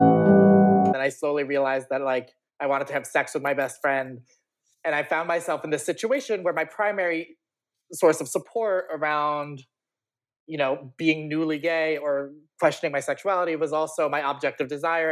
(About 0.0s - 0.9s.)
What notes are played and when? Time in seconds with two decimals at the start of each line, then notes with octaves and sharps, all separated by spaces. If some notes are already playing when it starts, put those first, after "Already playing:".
Already playing: A1 F#5
0.26 G3